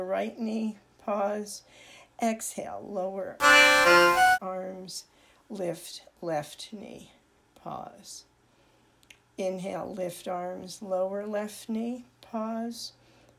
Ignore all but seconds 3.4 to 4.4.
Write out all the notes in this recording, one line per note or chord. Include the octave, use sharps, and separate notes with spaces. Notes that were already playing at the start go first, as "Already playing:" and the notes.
C4 D4
F3 C5 F6
F#5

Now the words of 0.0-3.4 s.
right knee. Pause. Exhale, lower